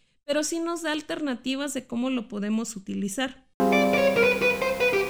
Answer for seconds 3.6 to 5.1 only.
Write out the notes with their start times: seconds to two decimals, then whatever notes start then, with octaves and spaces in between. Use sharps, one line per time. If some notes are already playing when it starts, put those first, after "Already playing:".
Already playing: G3 C4 F4 G#4 C5
3.73 D5
3.94 D5
3.98 C#5
4.17 A#4
4.24 B4
4.42 B4
4.62 C5
4.80 B4
4.93 G4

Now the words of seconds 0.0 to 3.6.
pero sí nos da alternativas de cómo lo podemos utilizar.